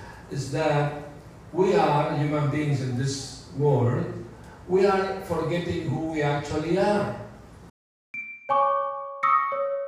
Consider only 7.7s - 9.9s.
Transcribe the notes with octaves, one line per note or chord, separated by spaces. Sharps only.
D7
C#5 G#5 C#6 D6
C#6 D#6 E6 A#6 C#7
C#5